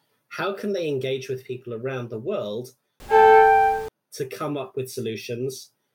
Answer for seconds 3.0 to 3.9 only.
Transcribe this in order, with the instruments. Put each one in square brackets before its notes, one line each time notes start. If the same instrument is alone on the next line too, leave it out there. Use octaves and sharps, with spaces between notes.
[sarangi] A4 [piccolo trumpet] G5